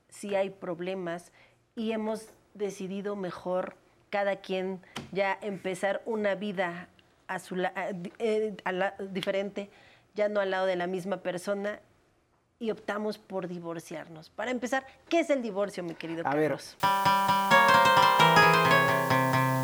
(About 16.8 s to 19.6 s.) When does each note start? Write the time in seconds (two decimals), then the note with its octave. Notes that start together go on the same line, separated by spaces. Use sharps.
16.83 G3
17.05 G3
17.28 G3
17.51 A#3 C#5
17.68 C5
17.74 A#3
17.85 C5
17.97 G3
18.02 C5
18.19 E3 A#4
18.36 G#4
18.42 E3
18.53 C5
18.65 C3
18.71 C#5
18.88 C3
19.10 C3
19.33 C3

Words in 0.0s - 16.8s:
Si hay problemas y hemos decidido mejor cada quien ya empezar una vida a su eh, diferente, ya no al lado de la misma persona y optamos por divorciarnos. Para empezar, ¿qué es el divorcio, mi querido a Carlos?